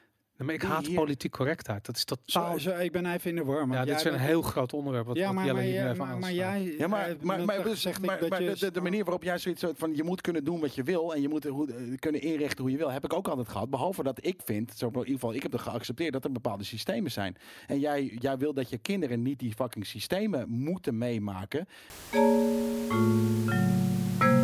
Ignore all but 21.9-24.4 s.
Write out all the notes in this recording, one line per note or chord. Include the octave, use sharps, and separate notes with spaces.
A#3 G#4 C#5 D5 A5 A#5
A2 A3 F4
C#3 F#3
C3 G3 A#3 C5 G#6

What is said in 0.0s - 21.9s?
Nee, maar ik haat hier- politiek correctheid. Dat is totaal... Zo, zo, ik ben even in de war. ja, dit is een bent- heel groot onderwerp. Wat, Ja, wat maar, Jelle maar, hier jij- even maar, maar aanslaat. jij... Ja, maar, eh, maar, maar, de, de, de manier waarop jij zoiets zo van je moet kunnen doen wat je wil en je moet hoe, eh, kunnen inrichten hoe je wil, heb ik ook altijd gehad. Behalve dat ik vind, zo in ieder geval, ik heb er geaccepteerd dat er bepaalde systemen zijn. En jij, jij wil dat je kinderen niet die fucking systemen moeten meemaken.